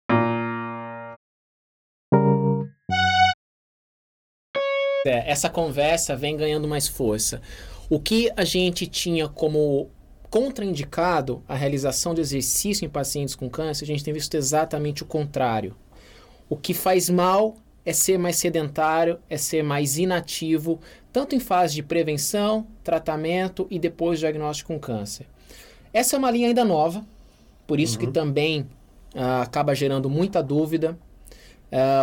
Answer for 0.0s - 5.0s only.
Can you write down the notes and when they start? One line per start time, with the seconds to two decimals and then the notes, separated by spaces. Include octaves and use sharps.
0.10 A#2
2.12 C#3 G3 A#4
2.89 F#2 F#5
4.56 C#5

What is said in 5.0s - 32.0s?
é. Essa conversa vem ganhando mais força. O que a gente tinha como contraindicado a realização de exercício em pacientes com câncer, a gente tem visto exatamente o contrário. O que faz mal é ser mais sedentário, é ser mais inativo, tanto em fase de prevenção, tratamento e depois diagnóstico com câncer. Essa é uma linha ainda nova, por isso uhum. que também uh, acaba gerando muita dúvida. Uh,